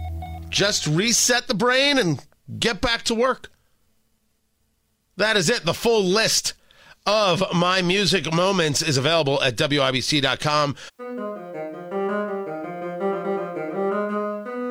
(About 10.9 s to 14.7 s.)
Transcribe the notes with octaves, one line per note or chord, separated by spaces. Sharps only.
B3
G#3
F3
D#3
F3
G3
G#3
G3
D#3
F3
F3
G3
F3
G3
F3
D#3
F3
G3
G#3
G#3
B3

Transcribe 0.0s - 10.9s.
Just reset the brain and get back to work. That is it. The full list of my music moments is available at WIBC.com.